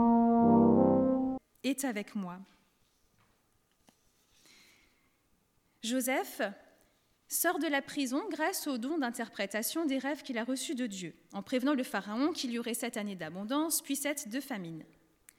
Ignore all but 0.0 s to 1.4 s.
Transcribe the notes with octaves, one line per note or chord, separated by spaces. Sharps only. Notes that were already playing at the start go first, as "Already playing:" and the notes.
Already playing: A#3
G2 E3
C4